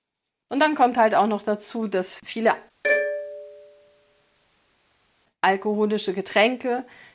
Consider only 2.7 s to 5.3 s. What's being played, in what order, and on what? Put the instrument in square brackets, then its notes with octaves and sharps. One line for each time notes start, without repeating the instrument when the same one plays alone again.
[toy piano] G#4 D5 [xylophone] A6 D7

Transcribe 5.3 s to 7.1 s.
alkoholische Getränke